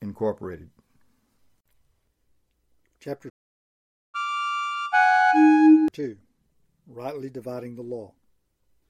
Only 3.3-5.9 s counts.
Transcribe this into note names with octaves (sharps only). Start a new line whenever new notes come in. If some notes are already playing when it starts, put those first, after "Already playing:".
D6 F6
F#5 G#5 F#6
D#4 G#5